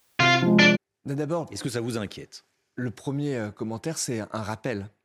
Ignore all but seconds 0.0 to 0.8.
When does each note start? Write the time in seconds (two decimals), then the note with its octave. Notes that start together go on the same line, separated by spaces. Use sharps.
0.20 C3 F4
0.42 F3 G#3
0.59 D4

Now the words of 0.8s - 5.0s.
D'abord, est-ce que ça vous inquiète? Le premier euh, commentaire, c'est un rappel.